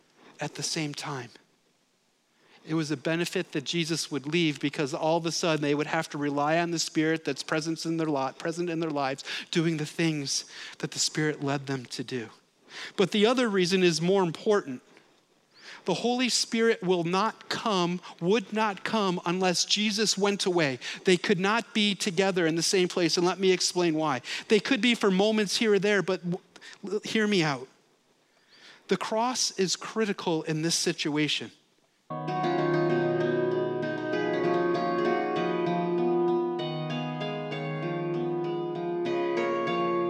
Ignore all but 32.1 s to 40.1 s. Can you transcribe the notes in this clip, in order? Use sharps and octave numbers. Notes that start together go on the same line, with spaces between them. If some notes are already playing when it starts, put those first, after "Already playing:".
Already playing: D#3 B3 C#5
F#3 D#4 F#4
C#4 F4
D#3 D#4
D#4
B2 D#4
B3 D#4
G#3
B2 D#4
D#4
F3 G#4 B4
C#4
F3 C#4
D#4
A#3 C#4 F4
G#4
A#3 D#4 F#4
F3 B4 D#5
F3
B3
B3
D#3 D#5 F#5
B3 F5 G#5
G#3 F5 G#5
D#3 C#5 F5
F3
B3
G#3
F3
C#3 B4 D#5
A#3 A#4 C#5
F3 C#5 F5